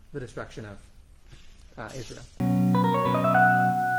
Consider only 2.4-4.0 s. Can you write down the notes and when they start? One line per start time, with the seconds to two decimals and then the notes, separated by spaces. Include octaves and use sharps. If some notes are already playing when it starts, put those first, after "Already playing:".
Already playing: B2 F#3 C#4
2.75 B4
2.84 A#4
2.94 C#5
3.05 B2 F#3 C#4 B4
3.14 D#5
3.24 E5
3.35 F#5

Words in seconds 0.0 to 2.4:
the destruction of uh, Israel